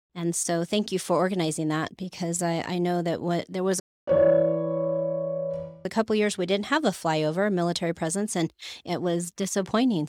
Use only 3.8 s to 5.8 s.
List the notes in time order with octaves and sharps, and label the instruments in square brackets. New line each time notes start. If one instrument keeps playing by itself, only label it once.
[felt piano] E3 C#5 D5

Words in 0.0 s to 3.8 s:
And so thank you for organizing that because I, I know that what there was